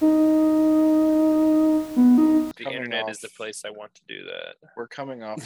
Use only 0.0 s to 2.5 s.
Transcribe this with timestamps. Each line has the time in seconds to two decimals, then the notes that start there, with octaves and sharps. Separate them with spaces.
0.01 D#4
1.96 B3
2.18 D#4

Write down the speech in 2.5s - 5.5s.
the coming internet is the place I want to do that. We're coming off